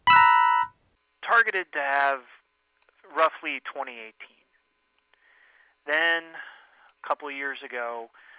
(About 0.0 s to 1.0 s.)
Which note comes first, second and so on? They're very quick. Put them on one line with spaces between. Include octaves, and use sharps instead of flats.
B5 E6 F#6 A#5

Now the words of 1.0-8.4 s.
targeted to have roughly 2018. Then, a couple of years ago,